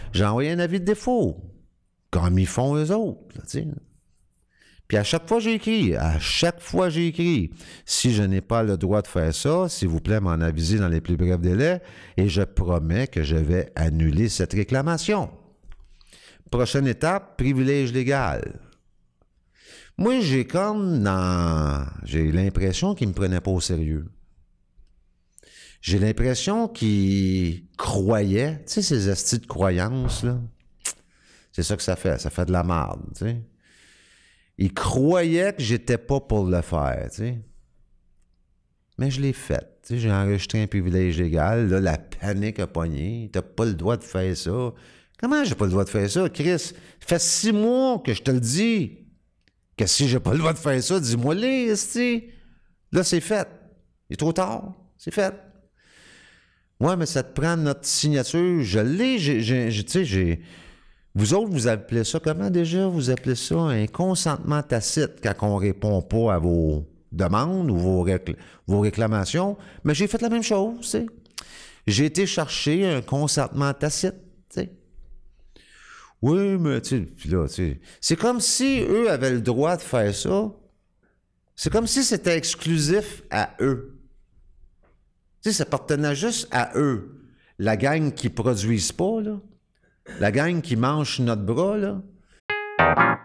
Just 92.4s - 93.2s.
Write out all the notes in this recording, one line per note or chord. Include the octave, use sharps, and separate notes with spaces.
G#4
E2 D#3 D#4 G4 D5 A5
A#2 E3 F3 G3 C#4 F4